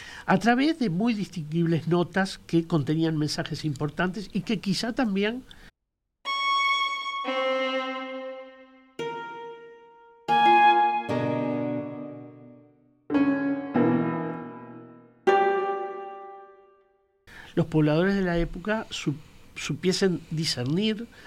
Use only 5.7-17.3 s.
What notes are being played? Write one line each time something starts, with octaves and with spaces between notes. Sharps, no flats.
C#6
C4
A#4
A#3 G#5
F4
B2 D3 A#4
D3 C#4
B2 E3 A#3
G4 D5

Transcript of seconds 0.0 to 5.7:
a través de muy distinguibles notas que contenían mensajes importantes y que quizá también